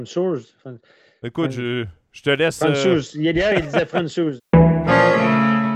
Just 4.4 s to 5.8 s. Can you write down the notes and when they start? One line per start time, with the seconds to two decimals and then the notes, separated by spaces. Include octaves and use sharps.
4.53 D2 E3
4.85 A#2 F3 C#4
5.17 C#3 A3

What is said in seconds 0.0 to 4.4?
Écoute, je, je te laisse. Euh... Hier, il disait Francis.